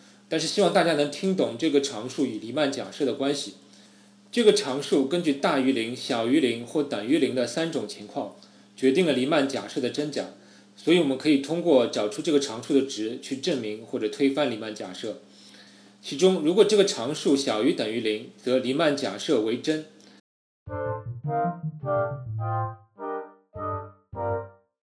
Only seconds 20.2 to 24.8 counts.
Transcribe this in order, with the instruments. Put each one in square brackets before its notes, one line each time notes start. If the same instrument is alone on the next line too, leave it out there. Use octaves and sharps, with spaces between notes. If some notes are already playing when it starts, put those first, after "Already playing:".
[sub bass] G2 [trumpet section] D4 A4 C5
[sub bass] A2
A#2
[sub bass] D3 [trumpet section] C4 D#4 A#4 F5
[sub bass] F3
D#3
[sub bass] C3 [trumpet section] A3 D4 G4 D5 F5
[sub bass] A#2
C3
A2
[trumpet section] F4 C5 D#5 G5
G3 D4 G4 A#4 D#5
[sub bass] G2 [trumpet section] G3 D4 A4 D#5
[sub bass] G2 [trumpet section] G3 C4 F4 A#4 D5